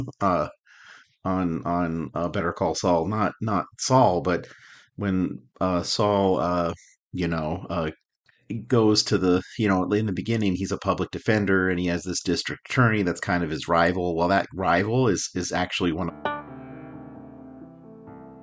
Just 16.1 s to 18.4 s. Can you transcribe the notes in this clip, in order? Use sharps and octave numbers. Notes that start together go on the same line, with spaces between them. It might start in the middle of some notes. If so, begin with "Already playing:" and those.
Already playing: D2 D#3
D2 D4
C3
D#3
D2
D2
C3
E3
A3
C2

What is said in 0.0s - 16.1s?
uh, on on uh, Better Call Saul. Not not Saul, but when uh, Saul, uh, you know, uh, goes to the you know in the beginning he's a public defender and he has this district attorney that's kind of his rival well that rival is is actually one